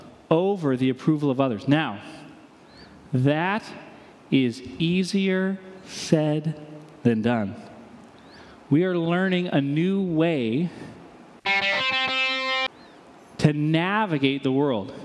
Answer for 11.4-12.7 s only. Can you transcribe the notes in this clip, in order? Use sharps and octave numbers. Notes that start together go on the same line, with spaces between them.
G3
G3
D#4
C4
C4
C4